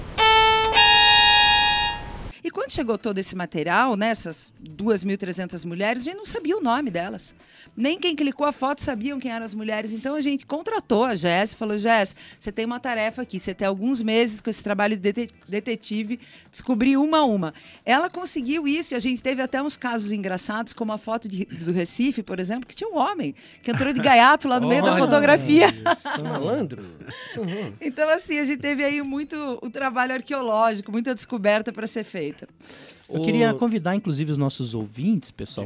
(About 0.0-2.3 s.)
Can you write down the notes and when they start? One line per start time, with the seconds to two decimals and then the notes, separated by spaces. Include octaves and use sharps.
0.18 A4
0.74 G#5 A#5